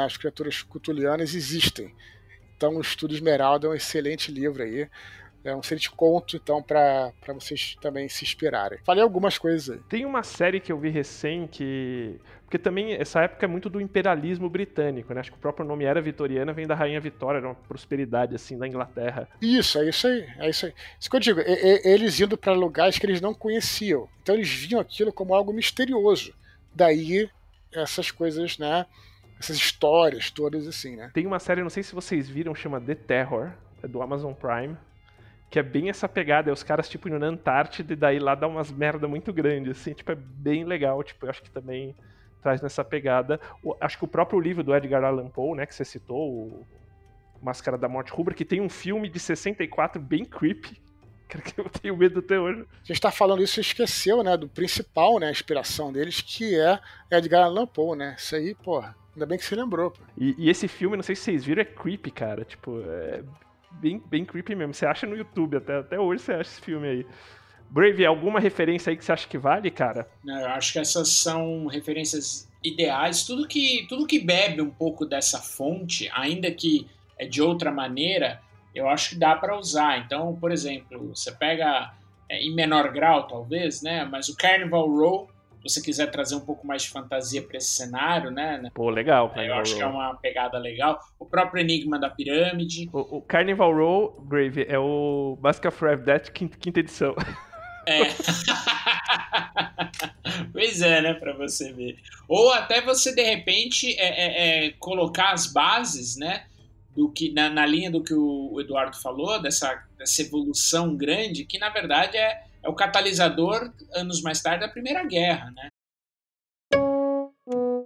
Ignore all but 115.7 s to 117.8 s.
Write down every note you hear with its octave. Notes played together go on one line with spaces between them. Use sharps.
C#4 C#5
B3